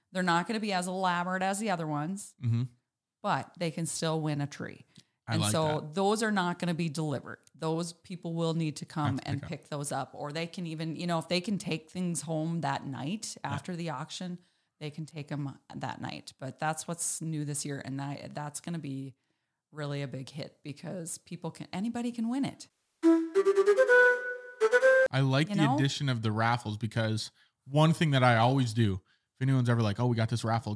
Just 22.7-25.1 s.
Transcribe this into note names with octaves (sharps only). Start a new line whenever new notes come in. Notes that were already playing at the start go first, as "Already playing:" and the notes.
E4
G4
G4
G4
G#4
C5
B4
A4
B4
C5